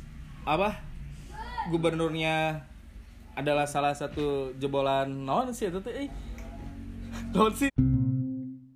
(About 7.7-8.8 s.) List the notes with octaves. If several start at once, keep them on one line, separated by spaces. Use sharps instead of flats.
C2 C3 C4
A#2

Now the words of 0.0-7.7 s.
apa? Gubernurnya adalah salah satu jebolan non sih itu tuh eh? Non sih?